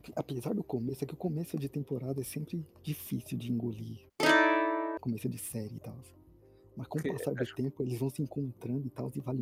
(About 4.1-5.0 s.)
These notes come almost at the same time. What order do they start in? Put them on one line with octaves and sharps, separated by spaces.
A4 D#4 E4 D5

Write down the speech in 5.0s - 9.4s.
começo de série e tal. Mas com o passar do acho... tempo, eles vão se encontrando e tal, e vale